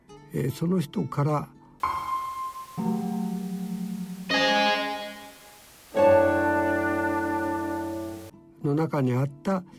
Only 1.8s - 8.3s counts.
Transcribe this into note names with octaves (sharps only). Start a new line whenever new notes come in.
C6
F3 F#3 A3
C#4 C5 D#5 G#5 C7
F#2 A2 D4 C#5 A5